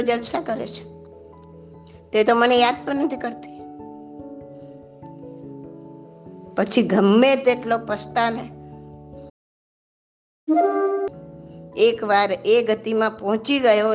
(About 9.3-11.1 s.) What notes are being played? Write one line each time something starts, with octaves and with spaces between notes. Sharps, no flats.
D#4
F5
G4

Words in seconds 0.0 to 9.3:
જલસા કરે છે. તે તો મને યાદ પણ નથી કરતી. પછી ગમે તેટલો પસ્તાને